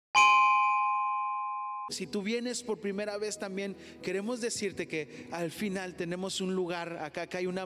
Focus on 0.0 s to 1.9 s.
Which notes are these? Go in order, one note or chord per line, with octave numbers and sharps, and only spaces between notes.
G#5 C6 D7 D#7